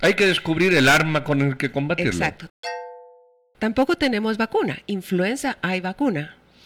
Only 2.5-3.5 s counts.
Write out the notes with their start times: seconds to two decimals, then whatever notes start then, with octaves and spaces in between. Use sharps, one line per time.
2.63 B4 F5 A5 G6 A#6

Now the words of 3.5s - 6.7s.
Tampoco tenemos vacuna. Influenza hay vacuna.